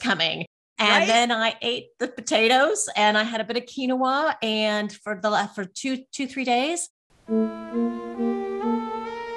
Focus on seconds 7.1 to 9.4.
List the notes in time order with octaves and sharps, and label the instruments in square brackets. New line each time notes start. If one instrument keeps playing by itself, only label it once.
[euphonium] A3 [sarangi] E4
[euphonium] A#3 [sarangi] F4
[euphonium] A#3 [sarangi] G4
[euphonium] A#3 [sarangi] A4
[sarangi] A#4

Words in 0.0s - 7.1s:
coming. And right? then I ate the potatoes and I had a bit of quinoa. And for the for two, two, three days,